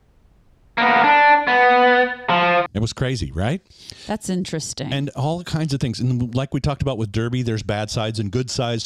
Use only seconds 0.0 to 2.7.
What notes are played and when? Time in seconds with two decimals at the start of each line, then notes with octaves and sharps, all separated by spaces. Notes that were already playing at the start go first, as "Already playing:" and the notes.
0.78 A#3 B3
1.04 D4
1.47 B3
2.30 F3